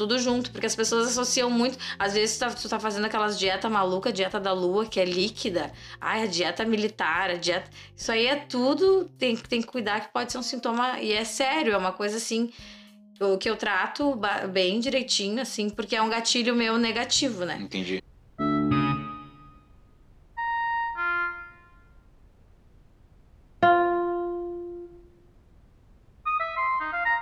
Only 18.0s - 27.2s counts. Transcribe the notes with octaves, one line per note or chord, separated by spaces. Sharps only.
D2 E5
C#3 D#6
A#5
F4
F4
D#6
E5
C6
D#4
F5
A#5